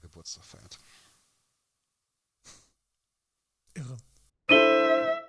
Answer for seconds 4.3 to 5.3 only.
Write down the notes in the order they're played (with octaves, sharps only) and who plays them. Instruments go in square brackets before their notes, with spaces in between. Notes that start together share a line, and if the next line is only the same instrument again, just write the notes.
[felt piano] D4 E4 A4 [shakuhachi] C5 [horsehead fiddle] E5 [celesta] D#7 G7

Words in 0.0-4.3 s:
Geburtstag feiert. Irre.